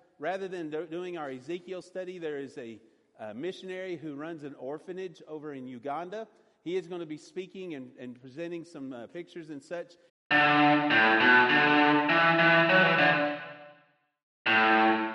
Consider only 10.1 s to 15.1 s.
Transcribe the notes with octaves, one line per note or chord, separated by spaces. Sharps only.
D3
A2
B2
D3
E3
E3
F#3
E3
D3
A2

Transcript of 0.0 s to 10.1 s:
rather than do, doing our Ezekiel study, there is a, a, missionary who runs an orphanage over in Uganda. He is going to be speaking and, and presenting some uh, pictures and such